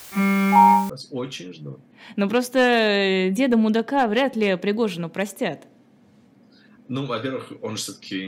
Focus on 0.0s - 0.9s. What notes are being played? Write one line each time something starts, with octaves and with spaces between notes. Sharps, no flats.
G3
G#5 A#5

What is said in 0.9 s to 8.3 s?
вас, очень ждут. Но просто э, деда мудака вряд ли Пригожину простят. Ну, во-первых, он же все-таки